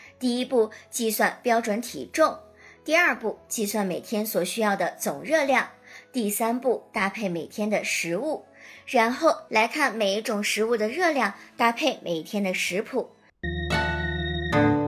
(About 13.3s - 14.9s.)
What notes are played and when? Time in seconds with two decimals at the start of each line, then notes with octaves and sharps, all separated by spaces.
13.43 D#2 F3 A#6
13.70 E5 F#5 A5
14.52 A2 D3 B3